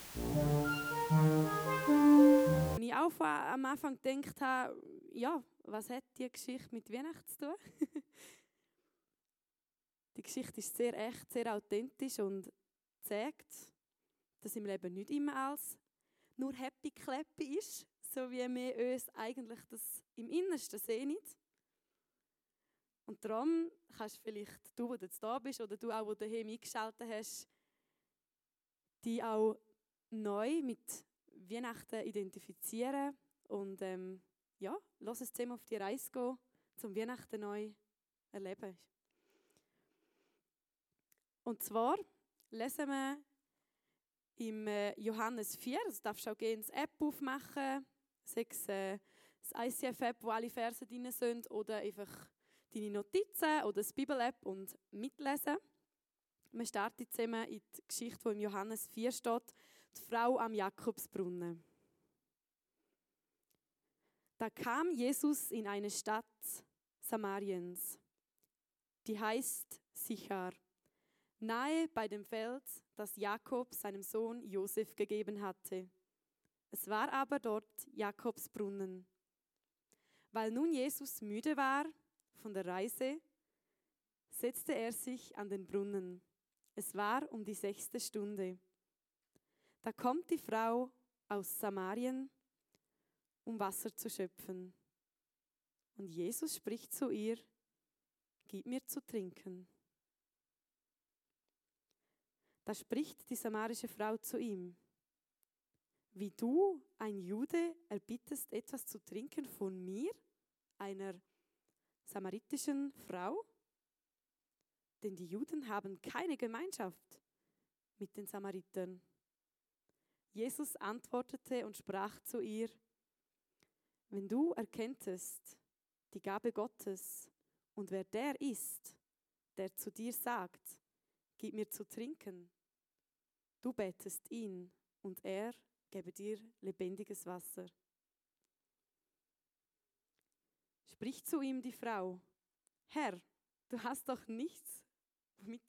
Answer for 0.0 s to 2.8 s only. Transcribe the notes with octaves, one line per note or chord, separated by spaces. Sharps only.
A#1
D3
F6
A#4
D#3
G#4
C5
D4
C5
D#2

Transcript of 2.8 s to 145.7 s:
ich auch am Anfang gedacht habe, ja, was hat die Geschichte mit Weihnachten zu tun? die Geschichte ist sehr echt, sehr authentisch und zeigt, dass im Leben nicht immer alles nur happy clappy ist, so wie wir uns eigentlich das im Innersten sehen. Und darum kannst du vielleicht, du, der jetzt da bist, oder du auch, der daheim eingeschaltet hast, die auch neu mit Weihnachten identifizieren und ähm, ja, lass es zusammen auf die Reise gehen, zum Weihnachten neu erleben. Und zwar lesen wir im äh, Johannes 4, das darfst du auch gerne das App aufmachen, sei es äh, das ICF-App, wo alle Verse drin sind, oder einfach deine Notizen oder das Bibel-App und mitlesen. Wir starten zusammen in die Geschichte, die im Johannes 4 steht, die Frau am Jakobsbrunnen. Da kam Jesus in eine Stadt Samariens, die heißt Sichar nahe bei dem Feld, das Jakob seinem Sohn Josef gegeben hatte. Es war aber dort Jakobs Brunnen. Weil nun Jesus müde war von der Reise, setzte er sich an den Brunnen. Es war um die sechste Stunde. Da kommt die Frau aus Samarien, um Wasser zu schöpfen. Und Jesus spricht zu ihr, Gib mir zu trinken. Da spricht die samarische Frau zu ihm, wie du, ein Jude, erbittest etwas zu trinken von mir, einer samaritischen Frau? Denn die Juden haben keine Gemeinschaft mit den Samaritern. Jesus antwortete und sprach zu ihr, wenn du erkenntest die Gabe Gottes und wer der ist, der zu dir sagt, gib mir zu trinken. Du bettest ihn und er gebe dir lebendiges Wasser. Spricht zu ihm die Frau, Herr, du hast doch nichts, womit